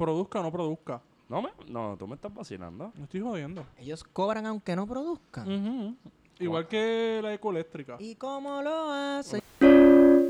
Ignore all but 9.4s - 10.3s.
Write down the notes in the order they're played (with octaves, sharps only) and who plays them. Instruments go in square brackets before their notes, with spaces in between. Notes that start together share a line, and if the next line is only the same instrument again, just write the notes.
[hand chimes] C#4 F4 C#5 D5